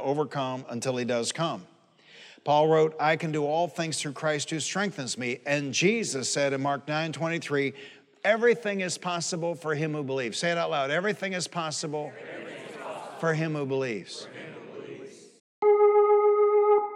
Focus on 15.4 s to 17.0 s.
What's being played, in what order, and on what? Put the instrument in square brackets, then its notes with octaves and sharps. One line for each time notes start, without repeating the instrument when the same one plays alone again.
[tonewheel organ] G#4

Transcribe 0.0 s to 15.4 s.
overcome until he does come. Paul wrote, I can do all things through Christ who strengthens me. And Jesus said in Mark 9 23, everything is possible for him who believes. Say it out loud. Everything is possible, everything is possible for him who believes.